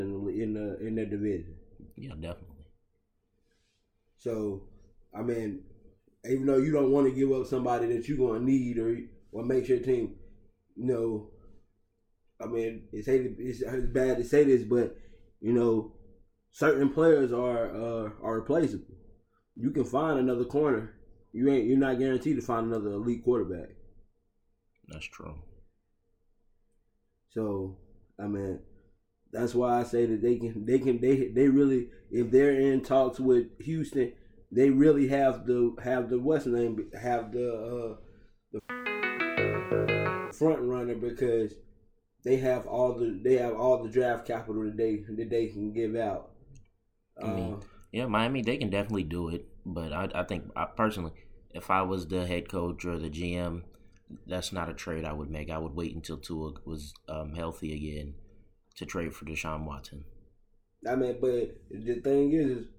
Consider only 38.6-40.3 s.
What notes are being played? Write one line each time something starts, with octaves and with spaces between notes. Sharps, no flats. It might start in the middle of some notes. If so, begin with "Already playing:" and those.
B3
G#3 G#4
B3 F#4
B3 E4
G#1 F#4
F#3
G#1
G#1 G#4
F#3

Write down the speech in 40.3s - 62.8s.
front runner because they have all the they have all the draft capital that they that they can give out. I mean, Uh, yeah, Miami, they can definitely do it. But I, I think, I, personally, if I was the head coach or the GM, that's not a trade I would make. I would wait until Tua was um, healthy again to trade for Deshaun Watson. I mean, but the thing is, is